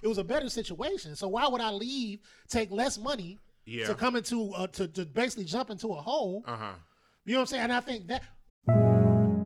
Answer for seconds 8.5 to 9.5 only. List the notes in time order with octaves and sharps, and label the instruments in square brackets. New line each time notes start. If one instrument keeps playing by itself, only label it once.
[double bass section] F#2 G#3 [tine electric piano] A#2 E5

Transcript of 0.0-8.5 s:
it was a better situation. So why would I leave, take less money Yeah. to come into uh, to to basically jump into a hole? Uh huh. You know what I'm saying? And I think that